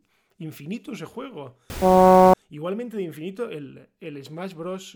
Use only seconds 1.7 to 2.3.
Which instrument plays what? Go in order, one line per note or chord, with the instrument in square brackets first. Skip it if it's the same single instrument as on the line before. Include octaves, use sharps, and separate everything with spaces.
[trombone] F#3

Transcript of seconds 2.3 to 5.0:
Igualmente de infinito el, el, Smash Bros.